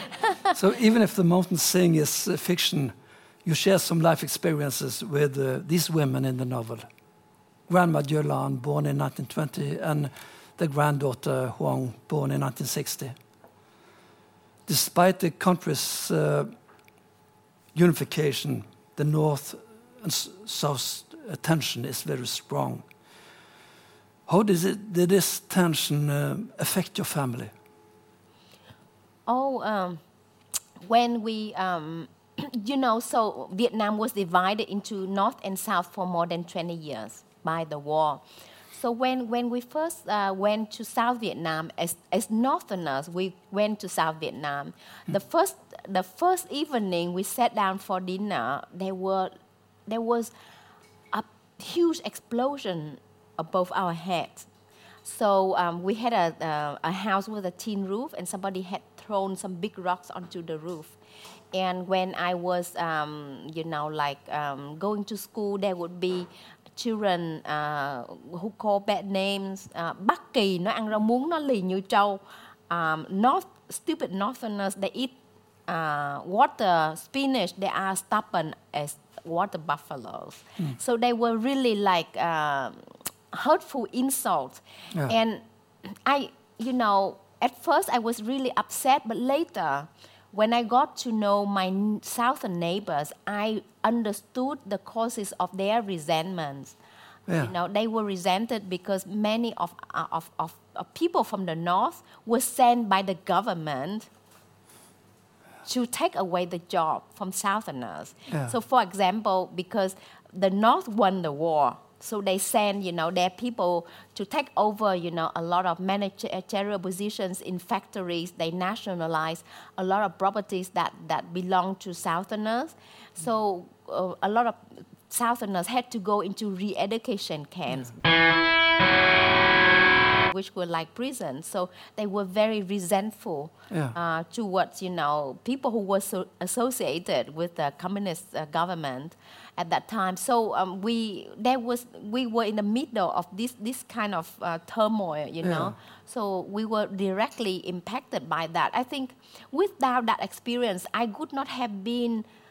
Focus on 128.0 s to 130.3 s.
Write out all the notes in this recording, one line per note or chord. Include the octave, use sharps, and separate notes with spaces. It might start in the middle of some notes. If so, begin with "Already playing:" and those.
E3
E4
F#3 E4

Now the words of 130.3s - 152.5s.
which were like prisons. So they were very resentful yeah. uh, towards, you know, people who were so associated with the communist uh, government at that time. So um, we there was we were in the middle of this this kind of uh, turmoil, you yeah. know. So we were directly impacted by that. I think without that experience, I could not have been.